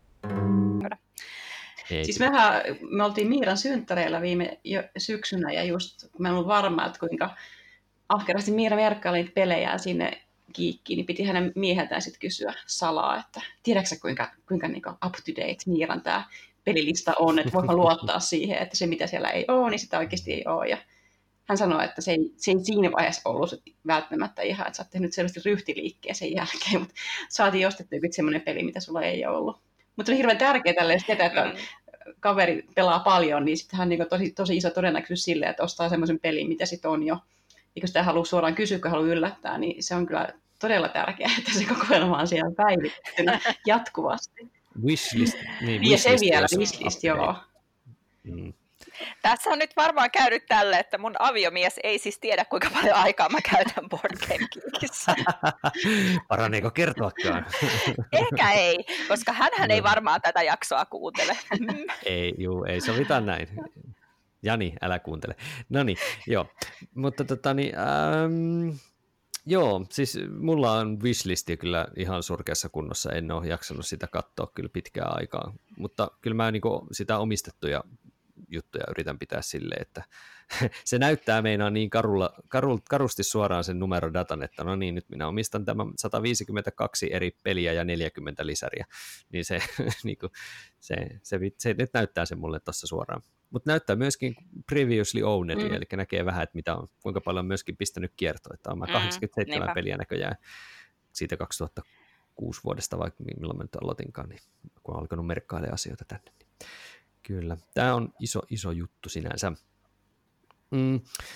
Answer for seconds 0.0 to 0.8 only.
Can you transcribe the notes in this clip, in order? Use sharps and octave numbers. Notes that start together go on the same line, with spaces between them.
G#2
G2
G#2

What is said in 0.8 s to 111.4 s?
käydä. Ei. Siis mehän, me oltiin Miiran synttäreillä viime syksynä ja just mä en ollut varma, että kuinka ahkerasti Miira merkkaili pelejä sinne kiikkiin, niin piti hänen mieheltään sitten kysyä salaa, että tiedätkö kuinka, kuinka niin up to date Miiran tämä pelilista on, että voimme luottaa siihen, että se mitä siellä ei ole, niin sitä oikeasti ei ole. Ja hän sanoi, että se ei, se ei siinä vaiheessa ollut välttämättä ihan, että sä oot tehnyt selvästi ryhtiliikkeen sen jälkeen, mutta saatiin ostettua semmoinen peli, mitä sulla ei ole ollut. Mutta on hirveän tärkeää tälle, että mm. kaveri pelaa paljon, niin sitten hän on tosi, tosi iso todennäköisyys sille, että ostaa semmoisen pelin, mitä sitten on jo. Kun sitä haluaa suoraan kysyä, kun haluaa yllättää, niin se on kyllä todella tärkeää, että se kokoelma on siellä päivitettynä jatkuvasti. Wishlist. Niin, niin ja se vielä, wishlist, joo. Mm. Tässä on nyt varmaan käynyt tälle, että mun aviomies ei siis tiedä, kuinka paljon aikaa mä käytän Board Game Paraneeko kertoakaan? Ehkä ei, koska hän ei varmaan tätä jaksoa kuuntele. ei, juu, ei sovita näin. Jani, älä kuuntele. No niin, joo. Mutta tota niin, ähm, Joo, siis mulla on wishlisti kyllä ihan surkeassa kunnossa, en ole jaksanut sitä katsoa kyllä pitkään aikaa, mutta kyllä mä niin sitä omistettuja juttuja yritän pitää silleen, että se näyttää meinaa niin karulla, karul, karusti suoraan sen numerodatan, että no niin, nyt minä omistan tämän 152 eri peliä ja 40 lisäriä, niin se, niin kuin, se, se, se, se nyt näyttää se mulle tuossa suoraan. Mutta näyttää myöskin previously owned, mm. eli näkee vähän, että mitä on, kuinka paljon on myöskin pistänyt kiertoa, että on mm, 87 niinpä. peliä näköjään siitä 2006 vuodesta, vaikka milloin mä nyt aloitinkaan, niin kun on alkanut merkkailemaan asioita tänne. Niin Kyllä, tämä on iso, iso juttu sinänsä. Mm,